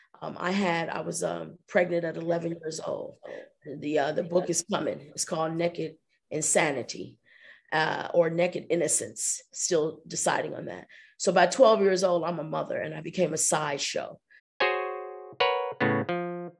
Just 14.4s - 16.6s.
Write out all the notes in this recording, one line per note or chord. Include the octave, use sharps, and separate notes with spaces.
F#4 G#4 C5 C#5 G#5
A#4 B4 C#5 F#5
A2 C#3 B3
F3